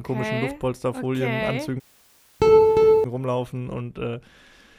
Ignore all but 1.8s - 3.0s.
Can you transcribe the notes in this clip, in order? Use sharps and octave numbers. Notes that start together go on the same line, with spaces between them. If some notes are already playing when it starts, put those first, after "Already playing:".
A4
A4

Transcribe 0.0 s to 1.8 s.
komischen Luftpolsterfolien, Okay.